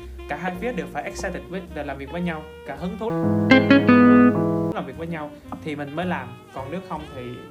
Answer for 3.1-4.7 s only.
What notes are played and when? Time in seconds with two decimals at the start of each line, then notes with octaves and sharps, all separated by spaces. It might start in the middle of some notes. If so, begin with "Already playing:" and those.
Already playing: E3
3.23 G#2
3.51 G#3 C4
3.71 C#4
3.79 G#2
3.89 B3
4.07 G#3
4.35 E3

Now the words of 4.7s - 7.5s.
làm việc với nhau thì mình mới làm. Còn nếu không thì